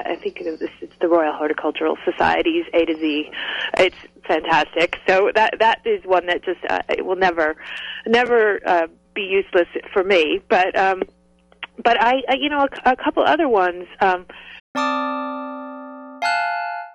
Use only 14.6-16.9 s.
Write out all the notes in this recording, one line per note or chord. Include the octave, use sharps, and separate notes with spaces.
C4 D5 A5 D6 D#6 F6
F5 G#5 A5 F6 F#6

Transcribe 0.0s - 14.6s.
I think it is, it's the Royal Horticultural Society's A to Z. It's fantastic. So that that is one that just uh, it will never never uh, be useless for me. But um, but I, I you know a, a couple other ones um,